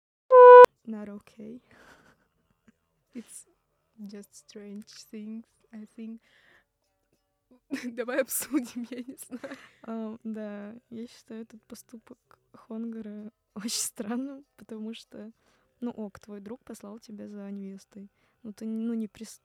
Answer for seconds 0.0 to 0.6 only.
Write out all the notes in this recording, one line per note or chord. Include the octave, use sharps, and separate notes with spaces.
B4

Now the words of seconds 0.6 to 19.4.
not okay. It's just strange things, I think. Давай обсудим, я не знаю. А, да, я считаю этот поступок Хонгара очень странным, потому что, ну ок, твой друг послал тебя за невестой. Ну ты ну, не, прис...